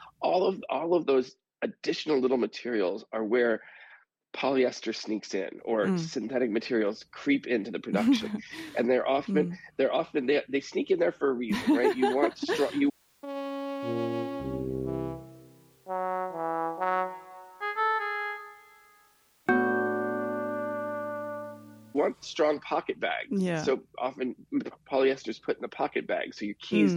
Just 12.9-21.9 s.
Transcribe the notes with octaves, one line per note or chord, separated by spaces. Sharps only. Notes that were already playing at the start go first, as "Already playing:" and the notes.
C#4
A#2
C2
E3
F#3
E3
F#3
G#4
A4
G#4
A2 B3 D4 F#4 G6